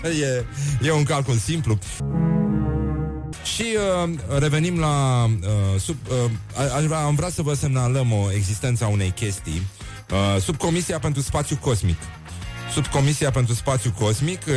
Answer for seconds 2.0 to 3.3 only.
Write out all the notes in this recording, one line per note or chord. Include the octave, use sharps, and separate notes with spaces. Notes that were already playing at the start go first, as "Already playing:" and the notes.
Already playing: C#2 C#3
E3 G#3
C#2 B2 D#3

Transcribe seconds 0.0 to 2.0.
e, e un calcul simplu.